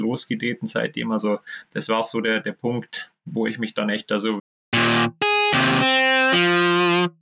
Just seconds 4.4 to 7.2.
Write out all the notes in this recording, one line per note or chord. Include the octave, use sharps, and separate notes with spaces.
D#2 A#2
G#4
D#2 C3
C4
F3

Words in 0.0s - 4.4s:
losgetreten seitdem. Also das war auch so der, der Punkt, wo ich mich dann echt da so ein